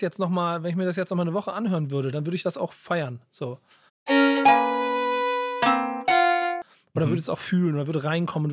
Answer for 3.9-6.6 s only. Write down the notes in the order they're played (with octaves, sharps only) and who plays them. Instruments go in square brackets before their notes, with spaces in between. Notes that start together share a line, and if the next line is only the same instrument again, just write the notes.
[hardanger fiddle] C#4 A#4
[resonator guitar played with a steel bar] A#3 G#5 [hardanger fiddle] B4
[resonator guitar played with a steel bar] A#3 C4
[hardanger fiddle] F4 [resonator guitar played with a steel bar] F#5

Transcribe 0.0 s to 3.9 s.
jetzt noch mal, wenn ich mir das jetzt noch mal eine Woche anhören würde, dann würde ich das auch feiern, so.